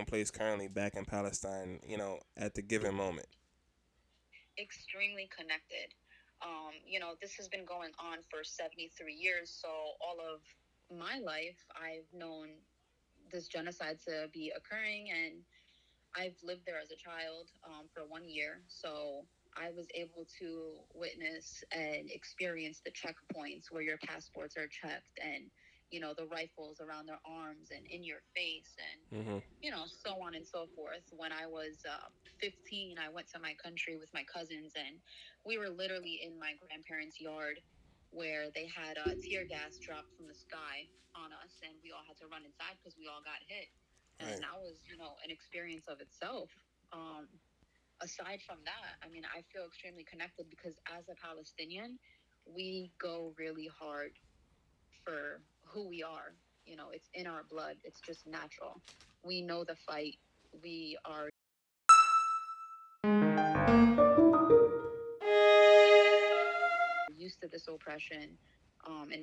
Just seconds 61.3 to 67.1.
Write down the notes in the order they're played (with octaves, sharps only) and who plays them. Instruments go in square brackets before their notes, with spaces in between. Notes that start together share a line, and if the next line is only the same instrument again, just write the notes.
[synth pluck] E6
[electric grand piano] G#3
D#3
G5
G1
A#3
[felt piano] D5
E4
D#6
A#4
[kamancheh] G#4 D#5
F5